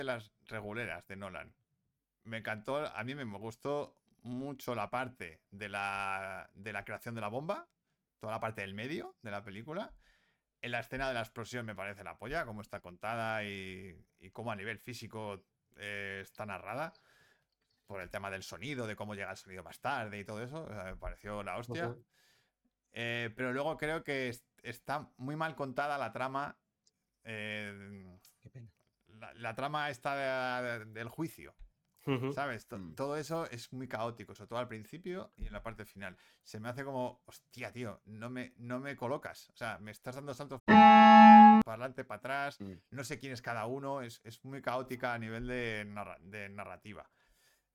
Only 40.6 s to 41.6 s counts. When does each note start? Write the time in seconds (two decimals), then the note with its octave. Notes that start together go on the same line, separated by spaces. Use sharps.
40.71 A3 G#5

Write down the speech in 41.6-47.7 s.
para adelante, para atrás. Mm. No sé quién es cada uno. Es, es muy caótica a nivel de, narra- de narrativa.